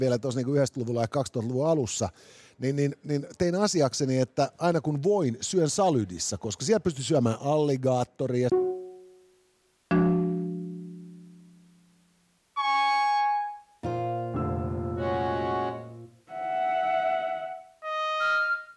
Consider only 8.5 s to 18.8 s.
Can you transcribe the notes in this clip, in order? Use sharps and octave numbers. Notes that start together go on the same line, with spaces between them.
F#4
F3 G#3 D4 F#4
G#5 C#6
A#2 F4 C5
F1 D3 E6
G#3 C#4 F#4
E5 F#5
D#5
F6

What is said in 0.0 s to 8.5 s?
vielä tuossa niin 90-luvulla ja 2000-luvun alussa, niin, niin, niin tein asiakseni, että aina kun voin, syön salydissa, koska siellä pystyy syömään alligaattoria,